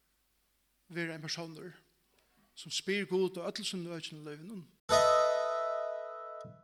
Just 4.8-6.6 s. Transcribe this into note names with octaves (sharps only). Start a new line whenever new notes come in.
A4 B4 D#5 E5